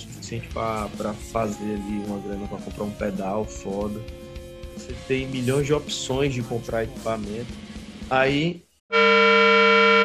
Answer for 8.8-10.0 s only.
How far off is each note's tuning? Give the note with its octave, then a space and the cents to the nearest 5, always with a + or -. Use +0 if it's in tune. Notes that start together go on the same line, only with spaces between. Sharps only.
G3 +45 A#4 -35